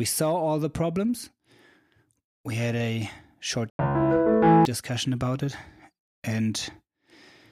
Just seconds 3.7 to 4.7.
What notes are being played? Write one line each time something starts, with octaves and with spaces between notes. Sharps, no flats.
C#2
E4
B4
A3
E3